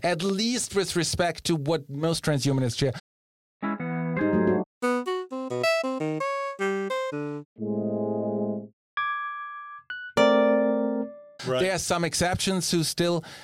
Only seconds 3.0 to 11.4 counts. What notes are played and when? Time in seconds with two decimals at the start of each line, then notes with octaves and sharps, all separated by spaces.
3.63 G#3 C#4 E4
3.80 E3 B3 F#5
4.17 G#2 G3 D#4 G#4 C5
4.33 F#3 A3
4.47 D4 F#4
4.83 B3
5.06 F#4
5.32 C4
5.50 B2
5.63 E5
5.83 C4
6.00 D#3
6.20 C#5
6.60 G3
6.90 C5
7.12 D3
7.59 A2 C3 G#3
8.97 D6 G#6
9.90 F#6
10.17 A3 C4 A#4 D5